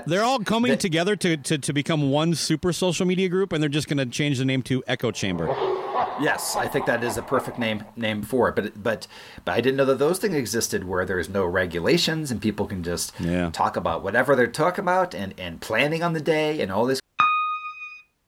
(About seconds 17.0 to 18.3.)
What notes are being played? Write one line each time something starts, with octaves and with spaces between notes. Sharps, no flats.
D#6